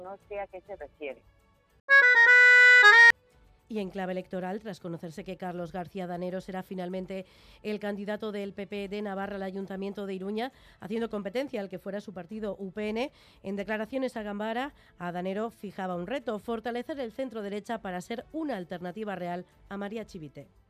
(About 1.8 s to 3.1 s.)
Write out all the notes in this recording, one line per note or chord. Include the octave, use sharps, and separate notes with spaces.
C#5
B4
A#4
B4
G#4
A#4